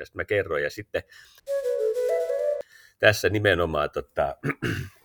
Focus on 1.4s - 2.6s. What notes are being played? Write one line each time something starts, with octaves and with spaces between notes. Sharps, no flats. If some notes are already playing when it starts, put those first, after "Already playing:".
C#5
B4
A4
B4
E5
B4
C#5
D5